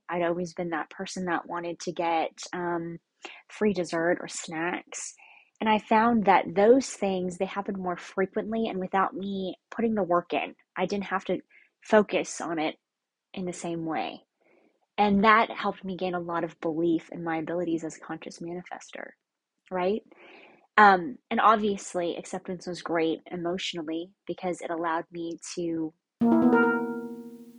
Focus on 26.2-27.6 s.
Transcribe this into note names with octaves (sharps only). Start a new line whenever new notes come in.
A#3
E4
B3
A#4
A#4